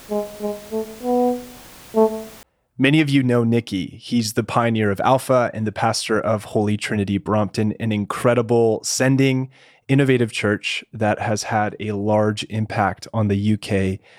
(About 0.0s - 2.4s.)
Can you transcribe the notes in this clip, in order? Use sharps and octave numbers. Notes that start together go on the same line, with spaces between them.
G#3
G#3
A3
B3
A3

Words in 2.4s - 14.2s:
Many of you know Nicky. He's the pioneer of Alpha and the pastor of Holy Trinity Brompton, an incredible sending innovative church that has had a large impact on the UK